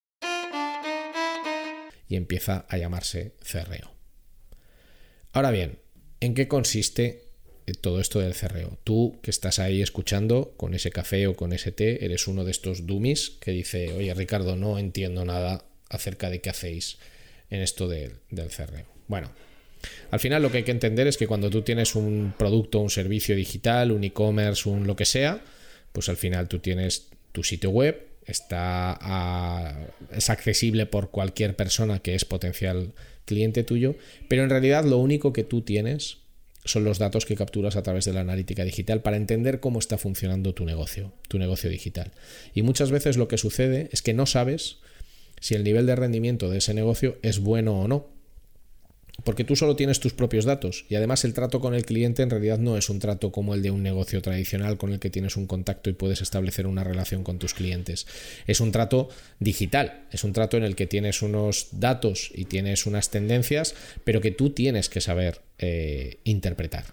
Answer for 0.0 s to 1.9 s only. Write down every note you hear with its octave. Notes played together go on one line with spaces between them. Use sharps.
F4
D4
D#4
E4
D#4